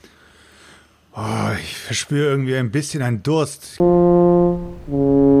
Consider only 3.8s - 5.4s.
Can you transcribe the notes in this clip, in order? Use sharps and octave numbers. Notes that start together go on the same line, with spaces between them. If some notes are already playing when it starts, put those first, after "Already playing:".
Already playing: F3
C#3